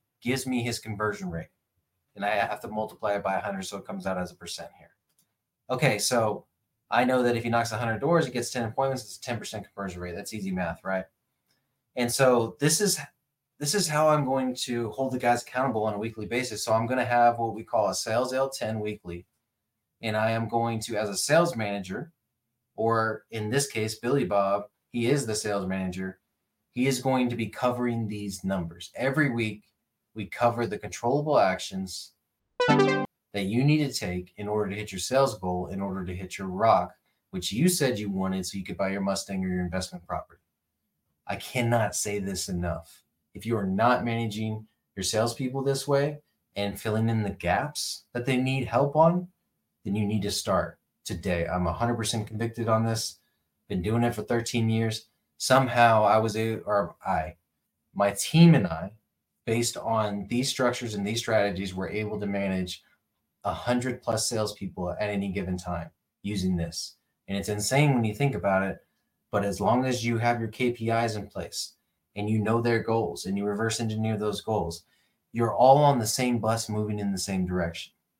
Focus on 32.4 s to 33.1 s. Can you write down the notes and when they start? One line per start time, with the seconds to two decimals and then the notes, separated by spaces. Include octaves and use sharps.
32.60 B4
32.68 D3 G3 B3 A4
32.79 G4
32.87 C5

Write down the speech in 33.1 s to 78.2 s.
that you need to take in order to hit your sales goal, in order to hit your rock, which you said you wanted so you could buy your Mustang or your investment property. I cannot say this enough if you are not managing your salespeople this way and filling in the gaps that they need help on, then you need to start today. I'm 100% convicted on this. Been doing it for 13 years. Somehow I was a, or I, my team and I, based on these structures and these strategies, were able to manage a hundred plus salespeople at any given time using this. And it's insane when you think about it. But as long as you have your KPIs in place, and you know their goals and you reverse engineer those goals, you're all on the same bus moving in the same direction.